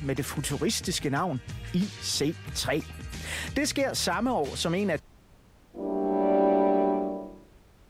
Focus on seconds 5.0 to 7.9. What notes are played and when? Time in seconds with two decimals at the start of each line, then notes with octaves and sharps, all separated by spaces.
5.75 F#3 G3 A3 A#3 D4 E4